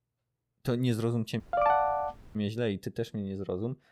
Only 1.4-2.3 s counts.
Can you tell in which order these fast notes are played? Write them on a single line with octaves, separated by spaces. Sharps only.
F5 D5 D6 A5 F#5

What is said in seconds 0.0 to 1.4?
to nie zrozumcie